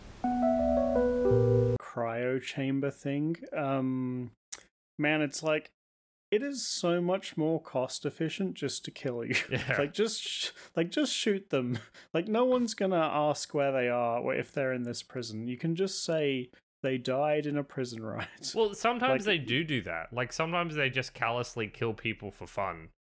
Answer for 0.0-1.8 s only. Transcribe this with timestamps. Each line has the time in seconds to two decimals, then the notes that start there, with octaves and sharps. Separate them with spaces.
0.24 B3 F#5
0.43 E5
0.59 B1 D5
0.77 C#5
0.96 A#3 B4
1.25 G4
1.31 A#2 A#4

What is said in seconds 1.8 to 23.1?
cryo chamber thing. Um man, it's like it is so much more cost efficient just to kill you. Yeah. like just sh- like just shoot them. Like no one's going to ask where they are or if they're in this prison. You can just say they died in a prison riot. Well, sometimes Like- they do do that. Like sometimes they just callously kill people for fun.